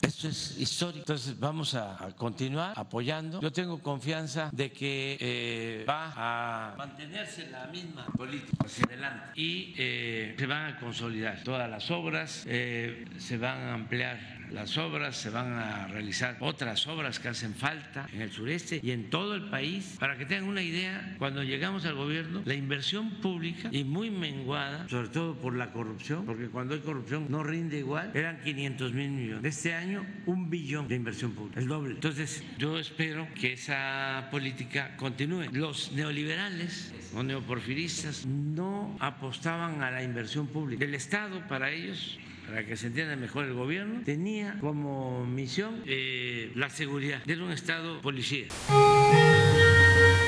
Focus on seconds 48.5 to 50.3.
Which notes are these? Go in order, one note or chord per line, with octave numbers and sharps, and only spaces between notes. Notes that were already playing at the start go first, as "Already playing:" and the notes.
C#3 G#4
C#3
D#3 A#4
G#2
F#2 A#4
F#2
F#2 A#4